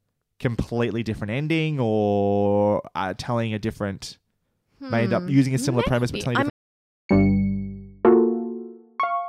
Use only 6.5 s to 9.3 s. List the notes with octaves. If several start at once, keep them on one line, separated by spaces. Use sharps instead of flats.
G1 G2 G3 C#7
A#3 F4 F#4 A4
F5 C#6